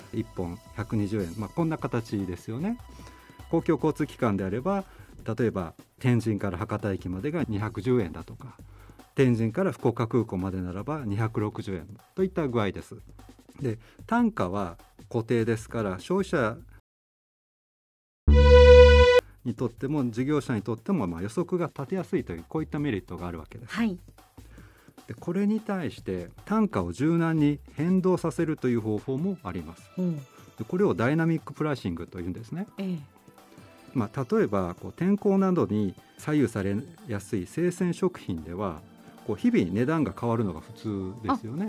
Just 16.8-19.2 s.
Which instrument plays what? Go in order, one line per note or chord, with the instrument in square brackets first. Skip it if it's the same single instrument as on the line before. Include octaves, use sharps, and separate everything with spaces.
[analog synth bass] D2 [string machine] B4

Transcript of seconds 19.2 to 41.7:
にとっても事業者にとってもまあ予測が立てやすいというこういったメリットがあるわけです。はい、でこれに対して単価を柔軟に変動させるという方法もあります。うん、でこれをダイナミックプライシングというんですね。ええまあ、例えばこう天候などに左右されやすい生鮮食品ではこう日々値段が変わるのが普通ですよね。